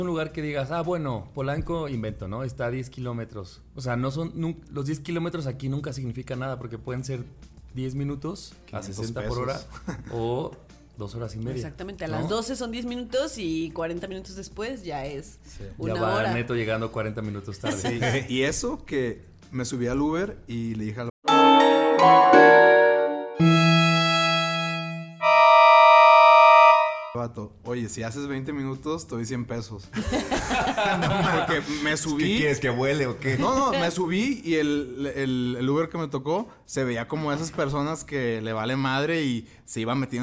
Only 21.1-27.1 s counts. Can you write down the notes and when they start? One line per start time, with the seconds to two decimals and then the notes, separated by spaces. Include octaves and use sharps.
21.28 D#3 C#4 A4 G#5
21.60 A#5
21.99 E3 C#5 F#5 B5 C6
22.33 D4 F#4 A#4 F#6 G#6
23.40 E3 E5 G#5
25.22 D#5 E5 A#5 B5 D6 D#6